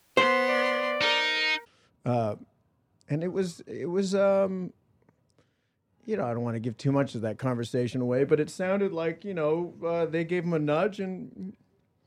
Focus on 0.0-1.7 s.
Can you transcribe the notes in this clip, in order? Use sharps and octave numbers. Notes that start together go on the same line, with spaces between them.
B3 C5 C6
D5
D#4 A#4